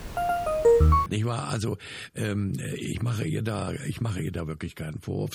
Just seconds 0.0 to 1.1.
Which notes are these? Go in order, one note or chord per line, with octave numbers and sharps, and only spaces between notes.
F5
F5
D#5
A#4
D#2
C#6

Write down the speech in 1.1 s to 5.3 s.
Nicht wahr? Also ähm, ich mache ihr da, ich mache ihr da wirklich keinen Vorwurf.